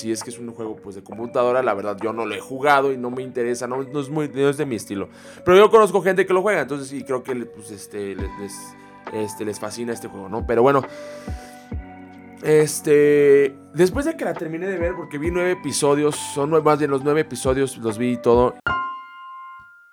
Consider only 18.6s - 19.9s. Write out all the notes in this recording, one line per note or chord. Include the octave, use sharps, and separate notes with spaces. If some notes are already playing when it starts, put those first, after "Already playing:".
C6 F6